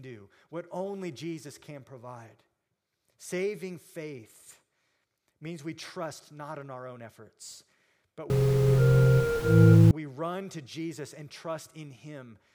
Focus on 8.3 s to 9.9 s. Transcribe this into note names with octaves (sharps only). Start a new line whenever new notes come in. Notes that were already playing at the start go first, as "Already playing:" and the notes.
Already playing: C3 F3 G#4
A#4
A2 E3 A#4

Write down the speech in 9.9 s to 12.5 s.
we run to Jesus and trust in Him